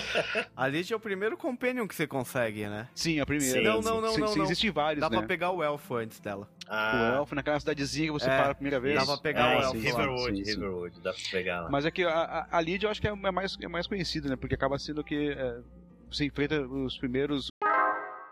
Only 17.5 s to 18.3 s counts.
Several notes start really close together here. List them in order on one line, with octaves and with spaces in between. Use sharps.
G#4 D#4 E5 C5 F#4